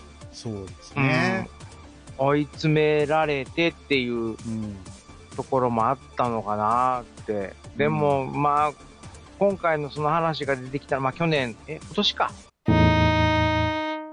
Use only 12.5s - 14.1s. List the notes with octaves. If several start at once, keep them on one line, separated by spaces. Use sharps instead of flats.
E2 A2 D#4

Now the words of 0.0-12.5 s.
そうですね。追い詰められてっていううんところもあったのかなって。でも、まあ、今回のその話が出てきたら、まあ去年、え、今年か。